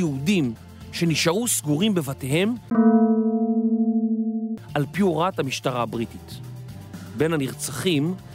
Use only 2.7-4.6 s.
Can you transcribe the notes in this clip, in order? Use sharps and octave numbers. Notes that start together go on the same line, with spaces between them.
A3 A#3